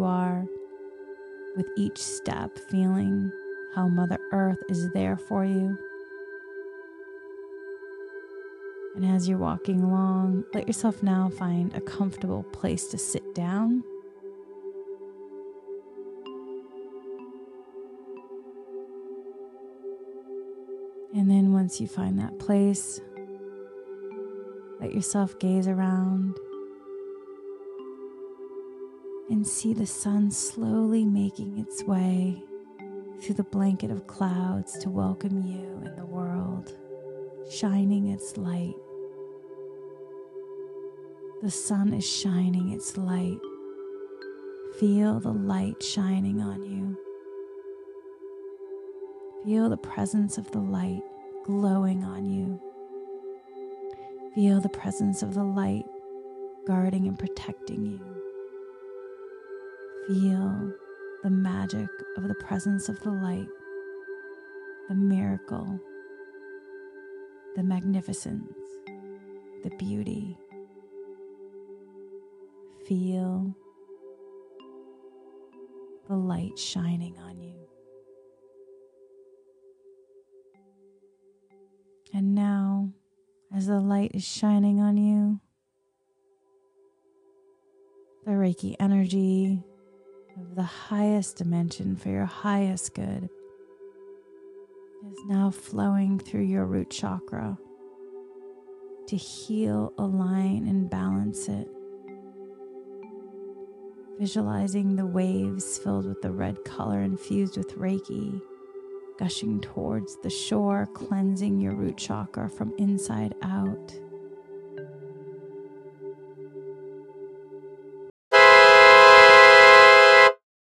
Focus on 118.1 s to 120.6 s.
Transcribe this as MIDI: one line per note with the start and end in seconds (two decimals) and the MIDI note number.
118.33 120.27 68
118.33 120.27 71
118.33 120.27 72
118.33 120.27 76
118.33 120.27 83
118.33 120.27 84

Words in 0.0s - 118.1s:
are, with each step, feeling how Mother Earth is there for you. And as you're walking along, let yourself now find a comfortable place to sit down. And then once you find that place, let yourself gaze around and see the sun slowly making its way through the blanket of clouds to welcome you and the world, shining its light. The sun is shining its light. Feel the light shining on you. Feel the presence of the light glowing on you. Feel the presence of the light guarding and protecting you. Feel the magic of the presence of the light, the miracle, the magnificence, the beauty. Feel the light shining on you. And now, as the light is shining on you, the Reiki energy of the highest dimension for your highest good is now flowing through your root chakra to heal, align, and balance it. Visualizing the waves filled with the red color infused with Reiki gushing towards the shore, cleansing your root chakra from inside out.